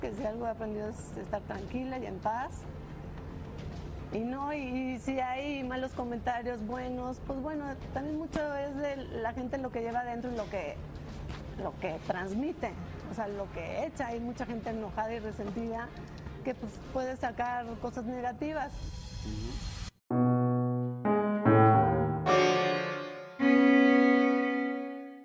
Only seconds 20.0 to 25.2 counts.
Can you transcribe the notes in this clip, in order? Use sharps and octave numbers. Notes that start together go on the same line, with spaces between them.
B2
G#3
A2
D#2
D3 F3 G#3 F#4 C#5 D6
B3 C#4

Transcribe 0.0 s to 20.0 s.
que si algo he aprendido es estar tranquila y en paz. Y no, y si hay malos comentarios buenos, pues bueno, también mucho es de la gente lo que lleva adentro y lo que, lo que transmite, o sea, lo que echa. Hay mucha gente enojada y resentida que pues puede sacar cosas negativas.